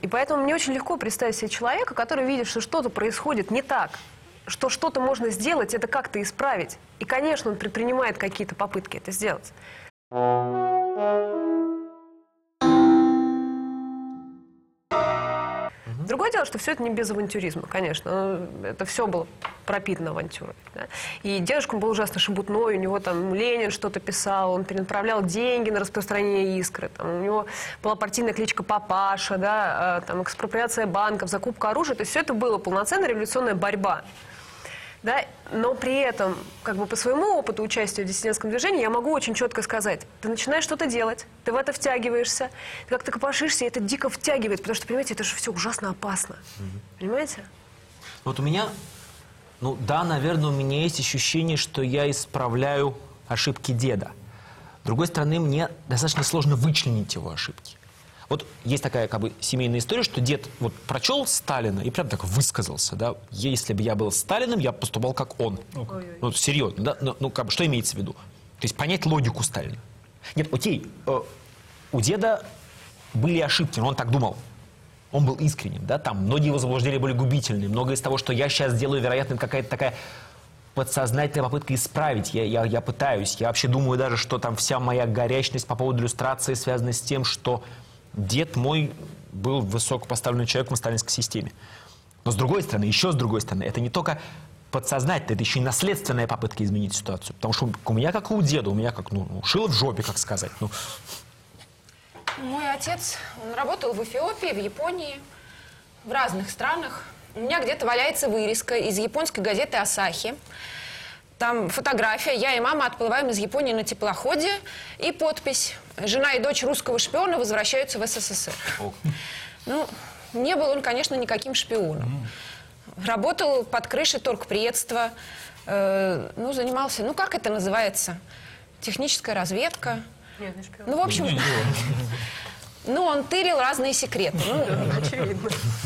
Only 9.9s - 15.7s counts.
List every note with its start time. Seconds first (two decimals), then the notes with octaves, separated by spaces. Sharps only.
10.13 B2
10.51 F#4
10.96 G#3
11.32 E4
12.61 E3 C4
14.91 B1 D#5 E5 A#5 D6 E6